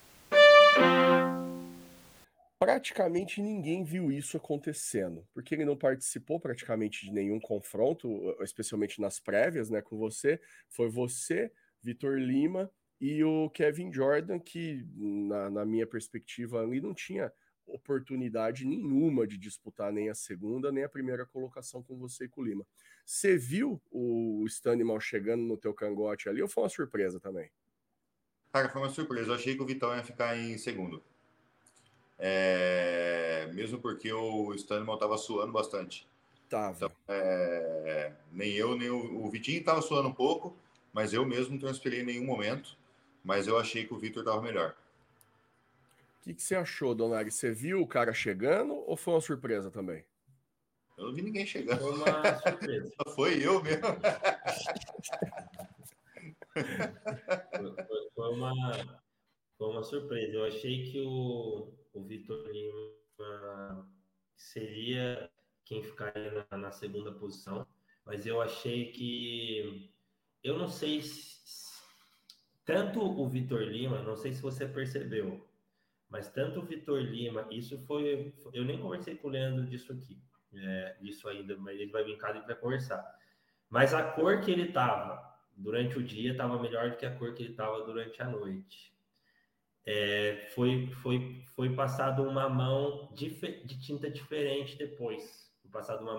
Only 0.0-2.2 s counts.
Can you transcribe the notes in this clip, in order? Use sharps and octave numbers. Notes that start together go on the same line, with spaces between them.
D5
F3 C4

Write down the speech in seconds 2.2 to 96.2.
Praticamente ninguém viu isso acontecendo, porque ele não participou praticamente de nenhum confronto, especialmente nas prévias, né, com você. Foi você, Vitor Lima e o Kevin Jordan, que na, na, minha perspectiva ali não tinha oportunidade nenhuma de disputar nem a segunda nem a primeira colocação com você e com o Lima. Você viu o Stanimal chegando no teu cangote ali ou foi uma surpresa também? Cara, foi uma surpresa. Eu achei que o Vitão ia ficar em segundo. É... Mesmo porque o Stanimal estava suando bastante. Tava. Então, é... Nem eu, nem o, o Vitinho estava suando um pouco mas eu mesmo não transferi em nenhum momento, mas eu achei que o Vitor estava melhor. O que, que, você achou, Donag? Você viu o cara chegando ou foi uma surpresa também? Eu não vi ninguém chegando. Foi uma surpresa. foi eu mesmo. foi, foi, uma, foi uma surpresa. Eu achei que o, o Vitor Lima seria quem ficaria na, na segunda posição, mas eu achei que eu não sei se, tanto o Vitor Lima, não sei se você percebeu, mas tanto o Vitor Lima, isso foi, eu nem conversei com o Leandro disso aqui, é, disso ainda, mas ele vai vir cá e vai conversar. Mas a cor que ele tava durante o dia estava melhor do que a cor que ele estava durante a noite. É, foi, foi, foi passado uma mão de, de tinta diferente depois, foi passado uma